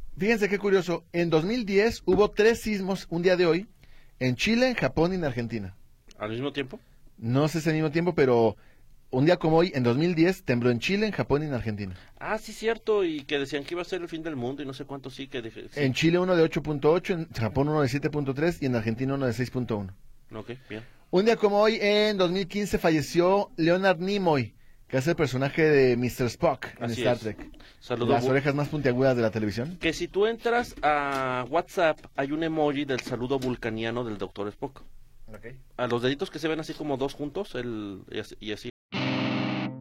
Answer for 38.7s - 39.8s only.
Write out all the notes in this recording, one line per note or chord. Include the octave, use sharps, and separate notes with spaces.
A2 C3 G3 D4 D#4